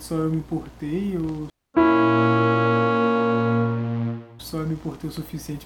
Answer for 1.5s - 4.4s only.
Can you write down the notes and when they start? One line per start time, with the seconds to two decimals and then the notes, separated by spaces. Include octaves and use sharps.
1.77 A#2 A#3 C#4 E4